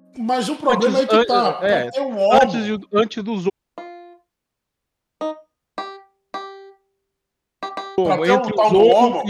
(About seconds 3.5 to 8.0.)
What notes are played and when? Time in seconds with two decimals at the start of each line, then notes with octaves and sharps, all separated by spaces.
3.78 F4
5.21 D#4
5.78 G4
6.34 G4
7.63 G4
7.77 G4